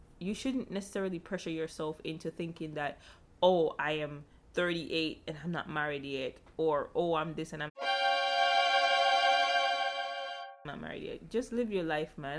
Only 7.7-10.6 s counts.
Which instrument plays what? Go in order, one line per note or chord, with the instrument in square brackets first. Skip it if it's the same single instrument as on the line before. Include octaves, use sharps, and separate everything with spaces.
[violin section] C#5 F5 G5 G6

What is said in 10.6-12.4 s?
not married yet. Just live your life, man.